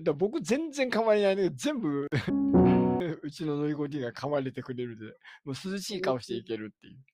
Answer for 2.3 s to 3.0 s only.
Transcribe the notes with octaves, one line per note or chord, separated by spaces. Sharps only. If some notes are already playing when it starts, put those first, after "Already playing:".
Already playing: G#3 C#4
B2 F#3 B3